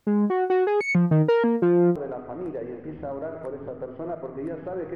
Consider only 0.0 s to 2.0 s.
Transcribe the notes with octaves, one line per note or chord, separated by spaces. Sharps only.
G#3
F#4
F#4
G#4
C#7
F3
D#3
A#4
A#3
F3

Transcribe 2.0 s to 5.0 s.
o de la familia y empieza a orar por esa persona porque ya sabe que